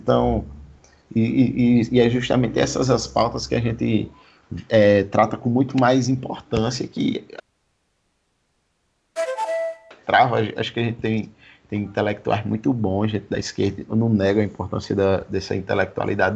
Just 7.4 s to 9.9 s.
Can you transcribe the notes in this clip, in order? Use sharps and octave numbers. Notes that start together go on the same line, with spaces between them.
E5
C5
A5
E5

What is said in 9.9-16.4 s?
trava, acho que a gente tem, tem intelectuais muito bons, gente da esquerda, eu não nego a importância da, dessa intelectualidade